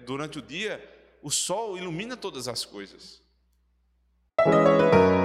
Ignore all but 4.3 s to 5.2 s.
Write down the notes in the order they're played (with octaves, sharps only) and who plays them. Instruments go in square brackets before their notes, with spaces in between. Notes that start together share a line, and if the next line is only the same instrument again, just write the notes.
[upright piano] E5
[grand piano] E3 G#3 C#4
[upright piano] D#5
C#5
B4
[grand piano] F#2 [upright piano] A#4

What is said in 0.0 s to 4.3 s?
durante o dia, o sol ilumina todas as coisas.